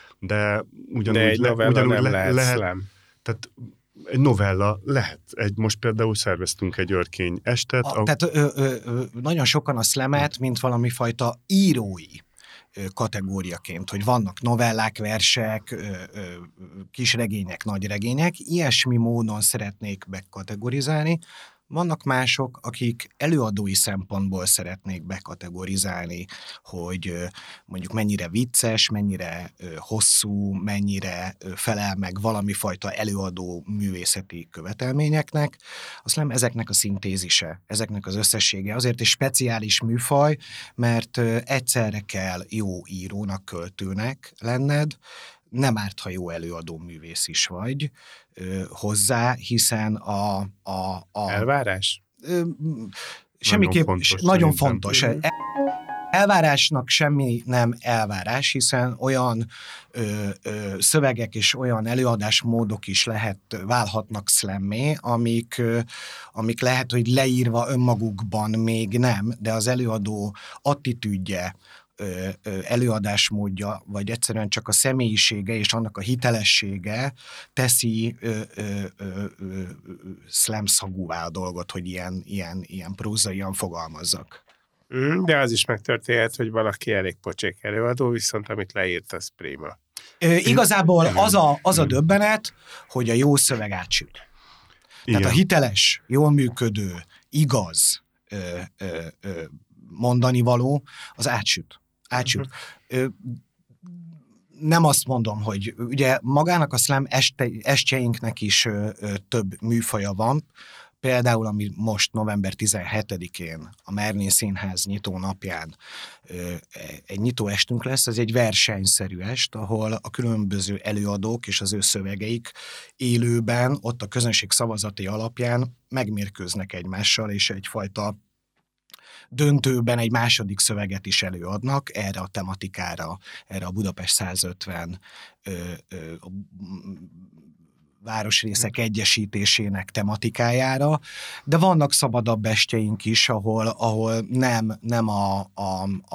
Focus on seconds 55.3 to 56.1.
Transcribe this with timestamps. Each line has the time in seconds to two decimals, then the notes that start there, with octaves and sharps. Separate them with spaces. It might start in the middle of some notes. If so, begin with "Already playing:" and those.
Already playing: G#5 A#5
55.40 C6
55.56 C#4 G#5
55.67 F#5
55.89 G#5